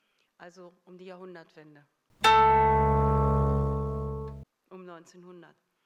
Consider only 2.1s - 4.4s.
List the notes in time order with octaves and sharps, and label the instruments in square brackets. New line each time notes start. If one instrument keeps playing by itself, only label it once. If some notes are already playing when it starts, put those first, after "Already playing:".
[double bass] C#2 [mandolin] A3